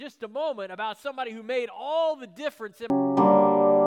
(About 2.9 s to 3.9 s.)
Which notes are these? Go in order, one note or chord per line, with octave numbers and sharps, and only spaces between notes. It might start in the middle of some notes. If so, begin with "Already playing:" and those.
Already playing: C#3 F#3 C#4 G4
D3 G3 A#3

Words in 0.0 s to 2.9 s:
just a moment about somebody who made all the difference in